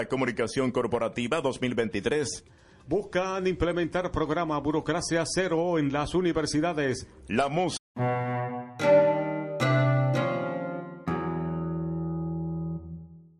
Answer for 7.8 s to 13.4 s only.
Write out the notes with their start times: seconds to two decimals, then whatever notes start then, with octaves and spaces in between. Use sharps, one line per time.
7.97 B2
8.79 D#3 G3 D4
9.60 C3 D4 E5
10.14 D#2 F3 C#4
11.08 E2 E3 F#3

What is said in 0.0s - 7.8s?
la comunicación corporativa 2023. Buscan implementar programa Burocracia Cero en las universidades. La MOS